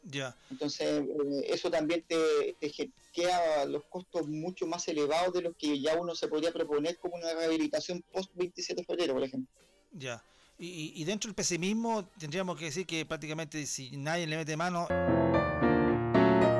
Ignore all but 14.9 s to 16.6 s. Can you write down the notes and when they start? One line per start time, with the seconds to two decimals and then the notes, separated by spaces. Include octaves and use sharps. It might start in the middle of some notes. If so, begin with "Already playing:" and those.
Already playing: F2 C#5
15.07 C3 E3 A3
15.34 D#2 D5
15.61 D3 F3 A#3
15.88 A#2
16.14 F#3 A3 C#4
16.41 A#2 D#5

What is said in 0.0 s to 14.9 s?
Ya. Entonces, eh, eso también te, te queda los costos mucho más elevados de los que ya uno se podría proponer como una rehabilitación post 27 de febrero, por ejemplo. Ya. Y- y dentro del pesimismo tendríamos que decir que prácticamente si nadie le mete mano,